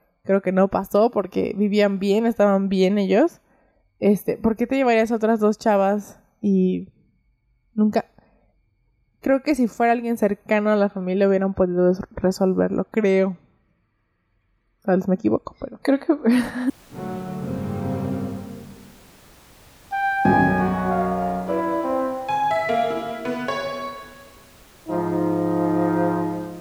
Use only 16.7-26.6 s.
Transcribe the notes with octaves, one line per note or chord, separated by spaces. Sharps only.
A#2 D3 F#3 A3
F#1 G#2 C#3 G3 A#3 C4
G5
B1 F#2 G#5
F#4
F5
E4 B4 D5
C4
G#5
E5
A#3
E4
B3
C#5
G#2 F3 D#4